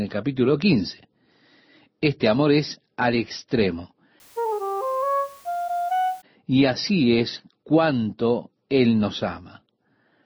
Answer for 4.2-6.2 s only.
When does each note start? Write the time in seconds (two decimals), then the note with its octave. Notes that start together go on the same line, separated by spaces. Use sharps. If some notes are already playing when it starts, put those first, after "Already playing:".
4.37 A#4
4.45 A4
4.52 G#4
4.60 G4
4.81 C5
5.02 C#5
5.46 F5
5.69 F5
5.90 F#5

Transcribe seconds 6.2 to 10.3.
y así es cuanto Él nos ama.